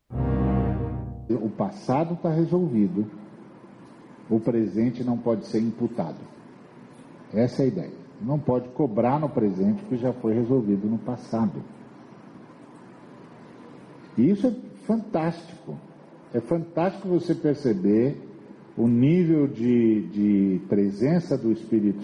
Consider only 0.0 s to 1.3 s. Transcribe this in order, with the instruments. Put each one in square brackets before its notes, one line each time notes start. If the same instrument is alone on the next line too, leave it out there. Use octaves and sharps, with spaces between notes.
[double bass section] C2 G2 B2 D#3 A#3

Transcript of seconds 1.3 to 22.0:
o passado está resolvido, o presente não pode ser imputado. Essa é a ideia. Não pode cobrar no presente que já foi resolvido no passado. E isso é fantástico. É fantástico você perceber o nível de, de presença do Espírito